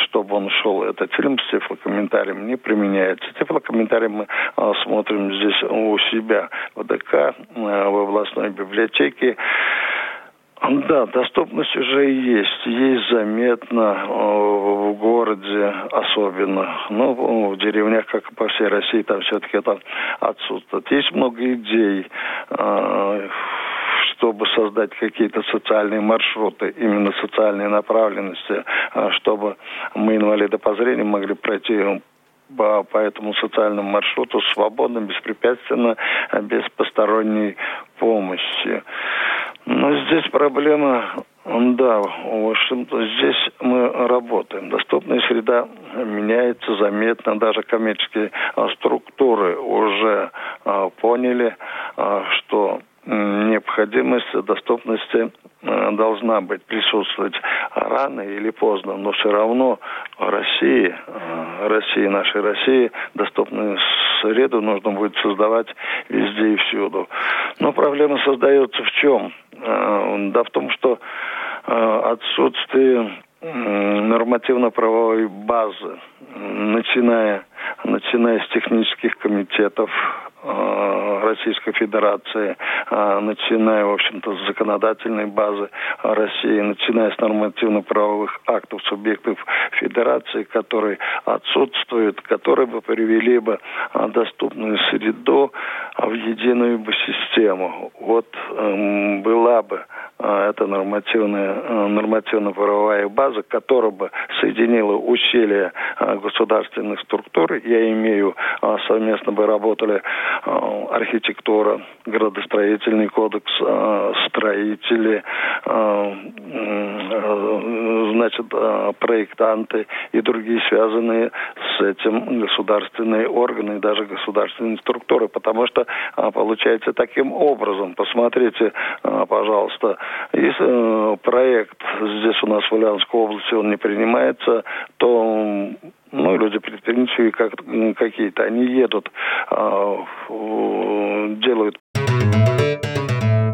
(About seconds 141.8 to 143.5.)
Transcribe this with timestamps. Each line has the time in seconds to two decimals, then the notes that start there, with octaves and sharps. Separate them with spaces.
141.95 C#3
142.07 B2
142.20 G#2
142.32 A2
142.46 B2
142.58 D3
142.83 D3
142.95 C#3
143.09 B2
143.21 A2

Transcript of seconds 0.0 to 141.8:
чтобы он шел, этот фильм с тифлокомментарием не применяется. Тифлокомментарий мы а, смотрим здесь у себя в ДК, а, в областной библиотеке. Да, доступность уже есть. Есть заметно в городе особенно. Но ну, в деревнях, как и по всей России, там все-таки это отсутствует. Есть много идей чтобы создать какие-то социальные маршруты, именно социальные направленности, чтобы мы, инвалиды по зрению, могли пройти по, по этому социальному маршруту свободно, беспрепятственно, без посторонней помощи. Но здесь проблема, да, в общем-то, здесь мы работаем. Доступная среда меняется заметно, даже коммерческие а, структуры уже а, поняли, а, что необходимость доступности э, должна быть присутствовать рано или поздно, но все равно России, э, России, нашей России доступную среду нужно будет создавать везде и всюду. Но проблема создается в чем? Э, да в том, что отсутствие нормативно-правовой базы, начиная, начиная с технических комитетов, Э, Российской Федерации, э, начиная, в общем-то, с законодательной базы России, начиная с нормативно-правовых актов субъектов Федерации, которые отсутствуют, которые бы привели бы э, доступную среду в единую бы систему. Вот эм, была бы эта нормативная, нормативно-правовая база, которая бы соединила усилия государственных структур. Я имею, совместно бы работали Э, архитектура, градостроительный кодекс, э, строители, э, значит, проектанты и другие связанные с этим государственные органы даже государственные структуры, потому что получается таким образом, посмотрите, пожалуйста, если проект здесь у нас в Ульяновской области он не принимается, то ну, люди предприимчивые как, какие-то, они едут, э, делают